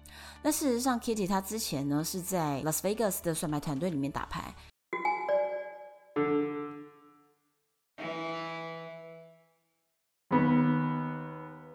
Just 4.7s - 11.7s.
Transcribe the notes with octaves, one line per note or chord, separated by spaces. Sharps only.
F#4
G#5
D5
D3
E3
D#2 B3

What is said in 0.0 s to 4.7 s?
那事实上，Kitty 他之前呢是在 Las Vegas 的算牌团队里面打牌，